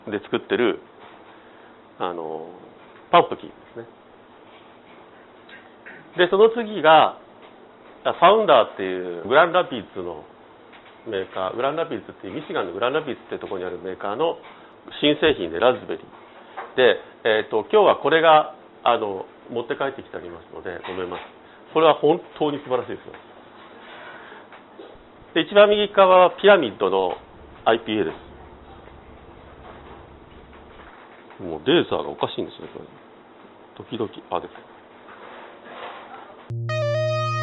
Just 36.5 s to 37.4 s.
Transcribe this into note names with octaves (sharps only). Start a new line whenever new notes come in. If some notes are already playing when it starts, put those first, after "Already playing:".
Already playing: A#2
D#5
D5
D#5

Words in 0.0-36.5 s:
で作ってるあのパンプキンですね。でその次がファウンダーっていうグランラピッツのメーカー。グランラピッツっていうミシガンのグランラピッツっていうところにあるメーカーの新製品でラズベリー。で、えーと今日はこれがあの持って帰ってきてありますので飲めますこれは本当に素晴らしいですよ。で一番右側はピラミッドの IPA で す。もうレーザーがおかしいんですねこれ。時々あです。